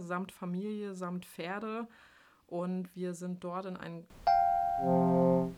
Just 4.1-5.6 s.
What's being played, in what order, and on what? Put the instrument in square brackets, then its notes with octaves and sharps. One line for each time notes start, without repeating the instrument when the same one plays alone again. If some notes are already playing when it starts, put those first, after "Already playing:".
[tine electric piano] F5 G5
[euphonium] C3 [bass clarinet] F3